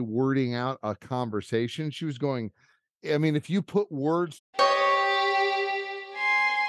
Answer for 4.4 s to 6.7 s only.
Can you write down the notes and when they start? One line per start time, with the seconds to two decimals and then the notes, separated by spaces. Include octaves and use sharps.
4.59 G4 C#5 D#5 G5
6.16 G#5 C6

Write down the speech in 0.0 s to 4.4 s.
wording out a conversation. She was going, I mean, if you put words